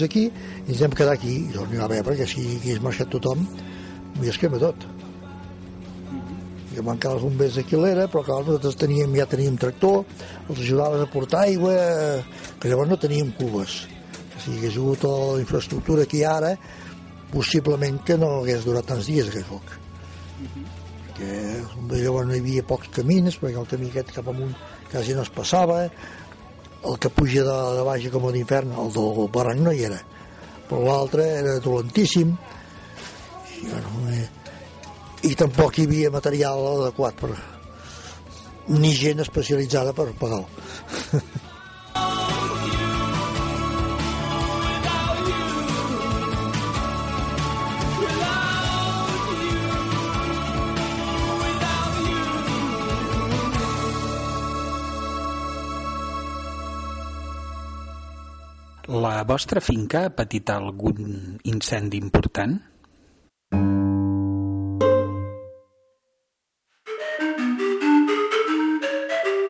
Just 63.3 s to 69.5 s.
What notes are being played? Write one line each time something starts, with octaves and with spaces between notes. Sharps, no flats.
G2 G#5
C5
A4
D#5
D#4
B3
G4
D4
G#4
A4
D#4
C#5
E5
G4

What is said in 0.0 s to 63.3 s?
aquí i ens vam quedar aquí i doncs n'hi va haver perquè si hagués marxat tothom m'hi es crema tot i van quedar els bombers aquí a l'era però clar, nosaltres teníem, ja teníem tractor els ajudaves a portar aigua que llavors no teníem cubes si hagués hagut la infraestructura que hi ha ara possiblement que no hagués durat tants dies aquell foc. Perquè llavors no hi havia pocs camins perquè el camí aquest cap amunt quasi no es passava. El que puja de, de baix com a d'infern el del barranc no hi era. Però l'altre era dolentíssim. I, bueno, eh, i tampoc hi havia material adequat per ni gent especialitzada per pagar-lo La vostra finca ha patit algun incendi important?